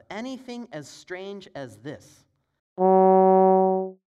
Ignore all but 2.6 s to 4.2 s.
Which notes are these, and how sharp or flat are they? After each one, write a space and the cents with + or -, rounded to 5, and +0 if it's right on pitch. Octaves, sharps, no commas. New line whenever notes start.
F#3 +35